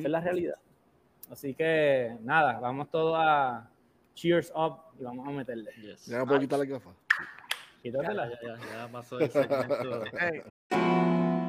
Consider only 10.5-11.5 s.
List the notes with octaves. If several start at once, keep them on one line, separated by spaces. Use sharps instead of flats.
F3 G#3 B3 C#4 E4 F#4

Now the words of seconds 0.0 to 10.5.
Esa es la realidad. Así que nada, vamos todos a cheers up y vamos a meterle. Yes. Ya me puedo quitar la gafa. Ya, Quítatela. ya, ya, ya pasó el segmento.